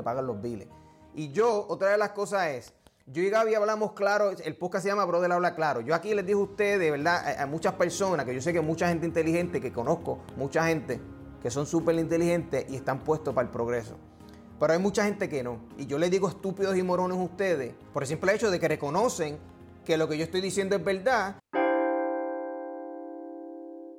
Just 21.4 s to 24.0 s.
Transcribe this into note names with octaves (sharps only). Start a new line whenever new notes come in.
D4 E4 G4 C5 F5 G5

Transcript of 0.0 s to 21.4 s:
pagan los biles. Y yo, otra de las cosas es, yo y Gaby hablamos claro, el podcast se llama Brother Habla Claro. Yo aquí les digo a ustedes, de verdad, a muchas personas, que yo sé que mucha gente inteligente, que conozco, mucha gente, que son súper inteligentes y están puestos para el progreso. Pero hay mucha gente que no. Y yo les digo estúpidos y morones a ustedes por el simple hecho de que reconocen que lo que yo estoy diciendo es verdad.